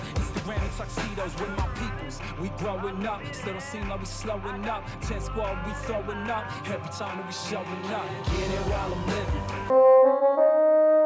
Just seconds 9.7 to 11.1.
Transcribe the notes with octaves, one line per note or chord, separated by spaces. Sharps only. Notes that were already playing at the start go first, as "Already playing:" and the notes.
Already playing: C4
C#4
C#4
D#4